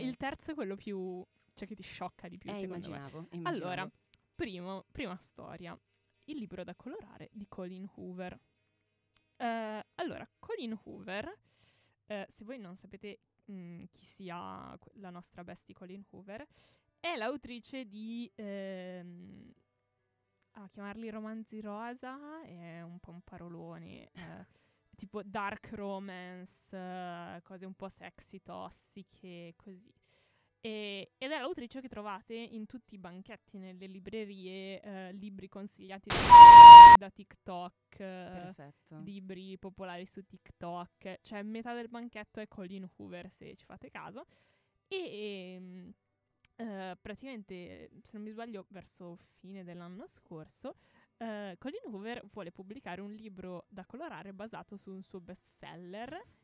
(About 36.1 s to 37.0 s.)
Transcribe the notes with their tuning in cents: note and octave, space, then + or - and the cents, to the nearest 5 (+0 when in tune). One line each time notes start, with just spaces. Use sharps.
A#5 +25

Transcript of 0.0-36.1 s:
il terzo è quello più... cioè che ti sciocca di più, Eh, immaginavo, immaginavo. Allora, primo, prima storia. Il libro da colorare di Colin Hoover. Eh, allora, Colin Hoover, eh, se voi non sapete mm, chi sia la nostra bestie Colin Hoover, è l'autrice di... ehm, a chiamarli romanzi rosa è un po' un parolone. eh, tipo dark romance, eh, cose un po' sexy, tossiche, così. E- ed è l'autrice che trovate in tutti i banchetti nelle librerie, eh, libri consigliati